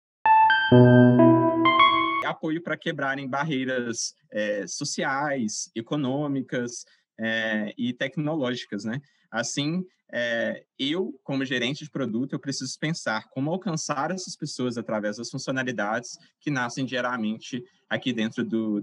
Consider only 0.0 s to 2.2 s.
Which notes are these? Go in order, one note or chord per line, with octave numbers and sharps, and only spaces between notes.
A5
G6
B2
E4
C6
C#6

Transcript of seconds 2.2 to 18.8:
apoio para quebrarem barreiras é, sociais, econômicas é, e tecnológicas, né? Assim, é, eu, como gerente de produto, eu preciso pensar como alcançar essas pessoas através das funcionalidades que nascem diariamente aqui dentro do,